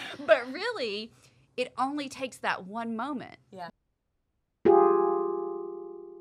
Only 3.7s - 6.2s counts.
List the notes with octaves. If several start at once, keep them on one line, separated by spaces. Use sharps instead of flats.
F4 G4 G#4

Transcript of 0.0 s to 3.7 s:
but really, it only takes that one moment Yeah.